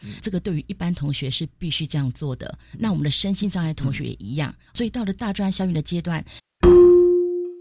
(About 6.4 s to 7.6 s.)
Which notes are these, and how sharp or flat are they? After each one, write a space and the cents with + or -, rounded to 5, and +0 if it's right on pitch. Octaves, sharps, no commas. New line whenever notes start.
F4 +20